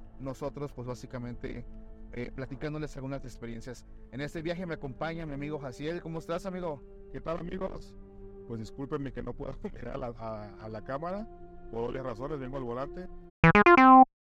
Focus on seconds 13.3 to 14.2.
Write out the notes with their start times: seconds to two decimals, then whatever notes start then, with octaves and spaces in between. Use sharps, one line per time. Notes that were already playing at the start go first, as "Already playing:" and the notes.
13.44 E3
13.55 G#3
13.66 F4
13.77 C4